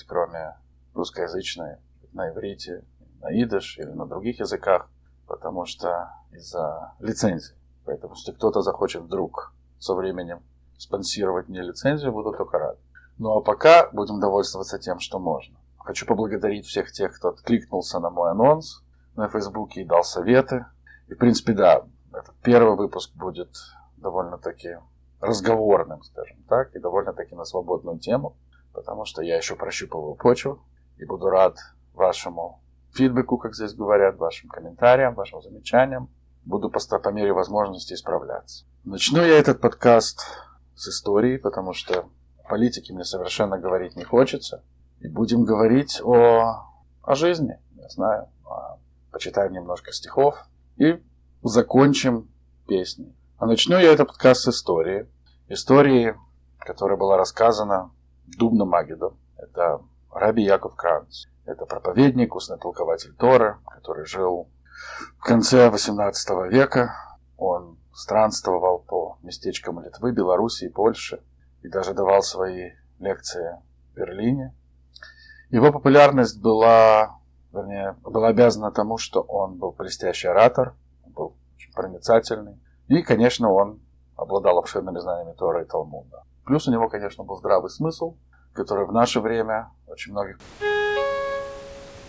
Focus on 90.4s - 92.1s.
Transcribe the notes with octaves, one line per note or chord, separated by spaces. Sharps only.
G#4
C#5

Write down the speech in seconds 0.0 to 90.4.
кроме русскоязычной, на иврите, на идыш или на других языках потому что из-за лицензии. Поэтому если кто-то захочет вдруг со временем спонсировать мне лицензию, буду только рад. Ну а пока будем довольствоваться тем, что можно. Хочу поблагодарить всех тех, кто откликнулся на мой анонс на Фейсбуке и дал советы. И, в принципе, да, этот первый выпуск будет довольно-таки разговорным, скажем так, и довольно-таки на свободную тему, потому что я еще прощупываю почву и буду рад вашему фидбэку, как здесь говорят, вашим комментариям, вашим замечаниям. Буду по, по мере возможности исправляться. Начну я этот подкаст с истории, потому что о политике мне совершенно говорить не хочется. И будем говорить о, о жизни, я знаю. А, почитаем немножко стихов и закончим песней. А начну я этот подкаст с истории. Истории, которая была рассказана Дубном Магидом. Это Раби Яков Кранц. Это проповедник, устный толкователь Тора, который жил в конце XVIII века. Он странствовал по местечкам Литвы, Белоруссии, Польши и даже давал свои лекции в Берлине. Его популярность была, вернее, была обязана тому, что он был блестящий оратор, был очень проницательный. И, конечно, он обладал обширными знаниями Тора и Талмуда. Плюс у него, конечно, был здравый смысл– который в наше время очень многих